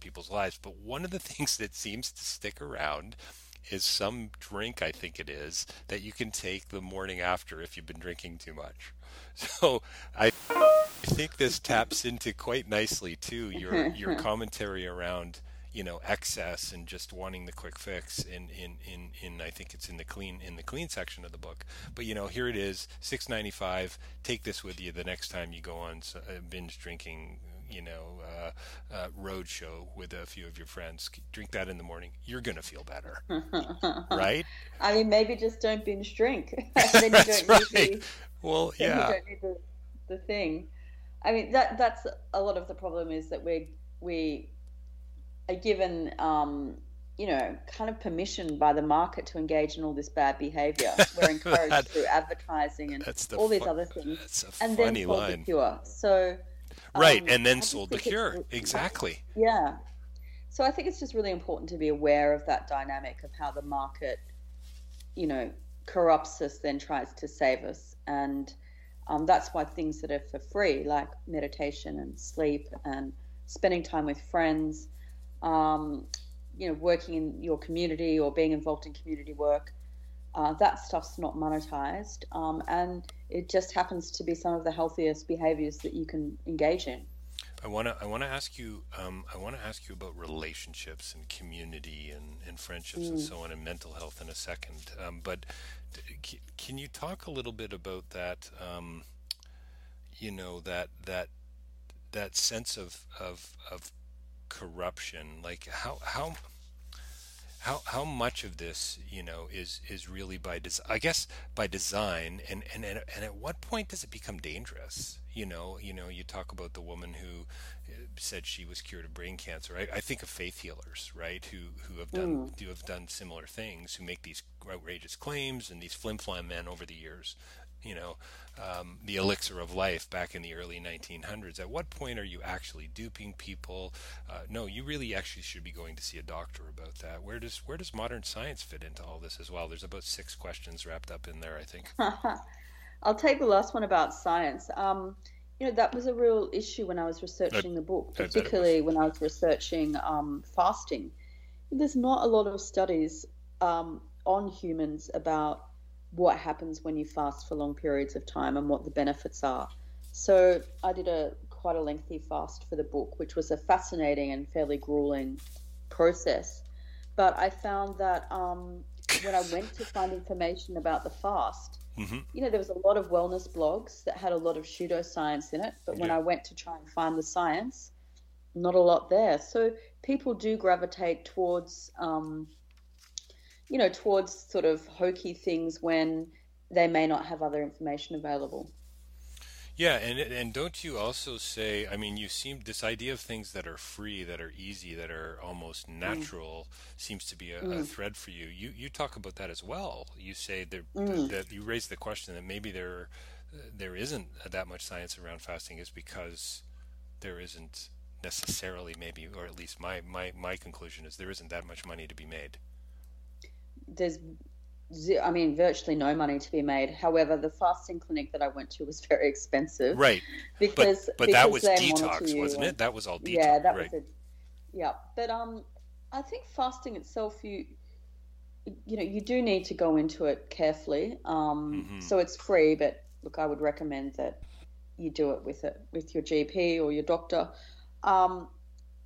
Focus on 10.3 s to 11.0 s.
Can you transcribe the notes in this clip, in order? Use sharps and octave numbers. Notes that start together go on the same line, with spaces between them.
A#4
F4
D#5